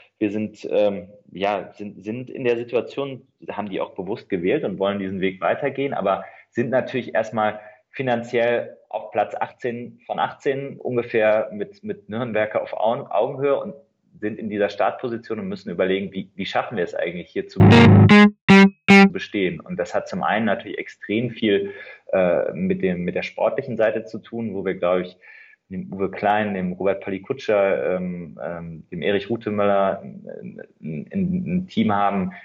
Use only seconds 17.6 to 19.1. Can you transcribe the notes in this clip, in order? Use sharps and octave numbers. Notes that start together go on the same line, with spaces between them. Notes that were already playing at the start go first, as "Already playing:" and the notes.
Already playing: G#2 D#3 F#3
A#3
G#3
G3
G3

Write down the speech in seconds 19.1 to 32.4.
bestehen. Und das hat zum einen natürlich extrem viel äh, mit, dem, mit der sportlichen Seite zu tun, wo wir, glaube ich, dem Uwe Klein, dem Robert Palikutscher, ähm, ähm, dem Erich Rutemöller ein, ein, Team haben,